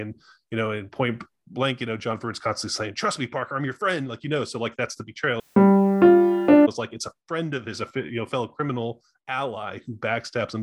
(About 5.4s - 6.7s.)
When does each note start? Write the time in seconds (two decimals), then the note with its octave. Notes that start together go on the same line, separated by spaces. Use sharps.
5.56 G3
6.02 F4
6.48 D4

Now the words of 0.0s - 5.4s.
And you know in point blank you know john ford's constantly saying trust me parker i'm your friend like you know so like that's the betrayal.